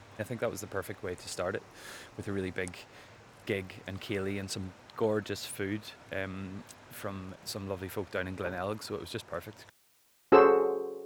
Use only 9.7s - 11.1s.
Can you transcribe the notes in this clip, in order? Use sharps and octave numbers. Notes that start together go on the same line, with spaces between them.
C#4 F#4 G#4 A4 C5 E6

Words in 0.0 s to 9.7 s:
I think that was the perfect way to start it, with a really big gig and ceilidh and some gorgeous food um, from some lovely folk down in Glenelg. So it was just perfect.